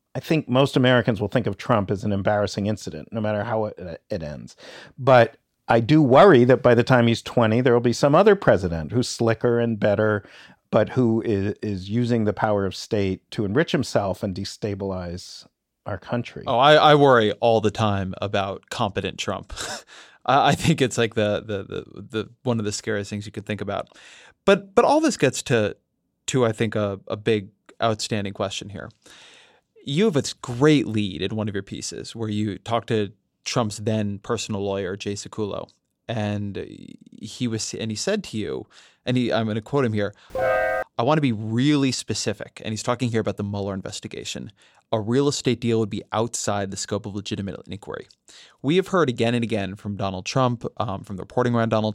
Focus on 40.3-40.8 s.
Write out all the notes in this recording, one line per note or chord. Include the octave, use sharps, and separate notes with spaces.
C5 D#5 E5 F#5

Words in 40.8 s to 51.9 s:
I want to be really specific, and he's talking here about the Mueller investigation. A real estate deal would be outside the scope of legitimate inquiry. We have heard again and again from Donald Trump, um, from the reporting around Donald